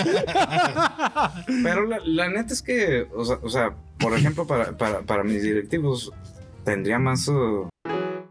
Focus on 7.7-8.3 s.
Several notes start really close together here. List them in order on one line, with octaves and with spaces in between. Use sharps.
E3 G#4 F#3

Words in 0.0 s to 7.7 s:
Pero la, la neta es que, o sea, o sea, por ejemplo, para, para, para mis directivos tendría más, uh,